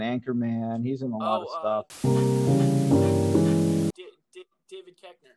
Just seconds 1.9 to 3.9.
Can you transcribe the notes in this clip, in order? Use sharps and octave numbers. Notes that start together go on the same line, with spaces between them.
C3 G3 A#3
C#3 E3 G3
G2 E3 G3 A#3 C#4
E3 G#3 C#4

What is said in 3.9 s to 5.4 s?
Da- Da- David Koechner.